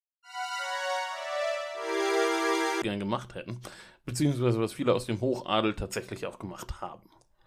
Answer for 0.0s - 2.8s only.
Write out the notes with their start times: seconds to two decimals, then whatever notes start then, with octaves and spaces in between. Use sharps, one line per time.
0.23 F#5 B5 F6
0.57 C#5 F#5 A#5
1.09 D5 E5
1.73 E4 G4 A#4 D6 G#6 C7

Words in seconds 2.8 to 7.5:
gern gemacht hätten, beziehungsweise was viele aus dem Hochadel tatsächlich auch gemacht haben.